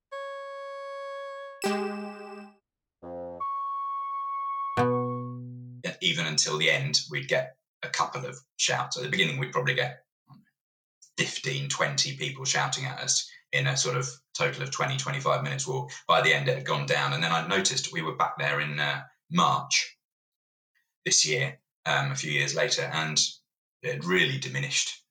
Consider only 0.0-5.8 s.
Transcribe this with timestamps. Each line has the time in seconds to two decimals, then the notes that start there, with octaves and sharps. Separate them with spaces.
0.13 C#5
1.62 G#3 G4 E7
3.02 F2
3.40 C#6
4.77 B2 B3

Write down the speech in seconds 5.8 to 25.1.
even until the end, we'd get a couple of shouts. At the beginning, we'd probably get 15, 20 people shouting at us in a sort of total of 20, 25 minutes walk. By the end, it had gone down. And then I noticed we were back there in uh, March this year, um, a few years later, and it had really diminished.